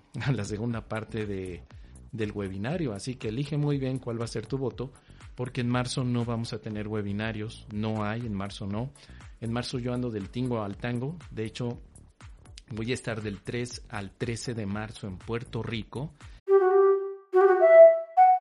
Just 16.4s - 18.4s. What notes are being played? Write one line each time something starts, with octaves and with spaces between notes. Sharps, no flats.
G4
F#4
G4
F#4
G4
F#4
E5
F#5